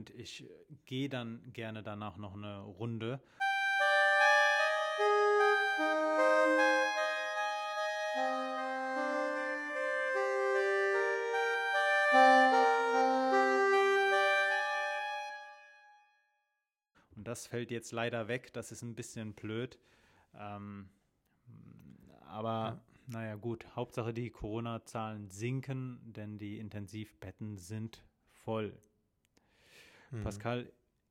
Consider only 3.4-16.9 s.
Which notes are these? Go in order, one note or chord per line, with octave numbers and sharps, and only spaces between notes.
G5
D5
G#5
D#5
G#4
G5
D#4
C5
G#5
D#5
G#5
D#5
C4
C5
D4
D5
C5
G4
D5
A#4
G5
D5
C4
A#4
C4
G4
G5
D5
G#5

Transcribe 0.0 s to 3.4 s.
Und ich gehe dann gerne danach noch eine Runde.